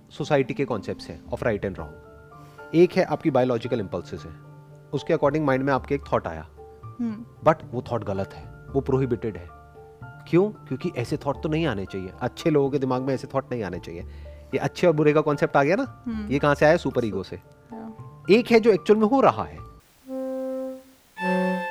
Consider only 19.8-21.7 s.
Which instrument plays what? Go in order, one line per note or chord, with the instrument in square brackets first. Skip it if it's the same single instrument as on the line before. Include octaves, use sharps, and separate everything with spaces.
[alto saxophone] C4
[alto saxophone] F#3 [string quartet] C5 A5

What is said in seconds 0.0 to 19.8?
सोसाइटी के कॉन्सेप्ट है ऑफ़ राइट एंड रॉन्ग एक है आपकी बायोलॉजिकल इम्पल्सिस है। उसके अकॉर्डिंग माइंड में आपके एक थॉट आया। But hmm. वो थॉट गलत है वो प्रोहिबिटेड है। क्यों? क्योंकि ऐसे थॉट तो नहीं आने चाहिए। अच्छे लोगों के दिमाग में ऐसे थॉट नहीं आने चाहिए। ये अच्छे और बुरे का कॉन्सेप्ट आ गया ना? हम्म। ये कहाँ से आया? सुपर ईगो से। एक है जो एक्चुअल में हो रहा है